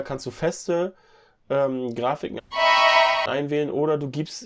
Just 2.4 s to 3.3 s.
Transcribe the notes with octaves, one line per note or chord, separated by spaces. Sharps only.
D#5 E5 G5 A#5 B5 C#6